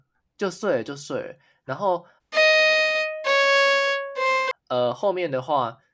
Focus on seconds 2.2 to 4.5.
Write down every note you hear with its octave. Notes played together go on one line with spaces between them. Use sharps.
D#5
C#5
C5